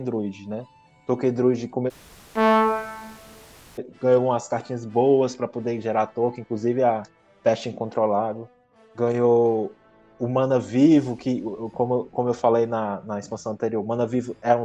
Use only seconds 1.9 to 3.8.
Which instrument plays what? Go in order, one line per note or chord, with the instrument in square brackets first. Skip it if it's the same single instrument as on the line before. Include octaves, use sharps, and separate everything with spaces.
[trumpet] A3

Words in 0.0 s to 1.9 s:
Druid, né? Token Druid